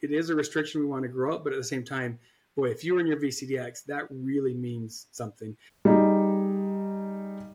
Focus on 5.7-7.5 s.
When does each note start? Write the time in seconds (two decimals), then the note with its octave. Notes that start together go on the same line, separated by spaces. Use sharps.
5.85 G3 D#4 G#4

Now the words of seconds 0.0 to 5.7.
it is a restriction we want to grow up, but at the same time boy, if you're in your VCDX, that really means something.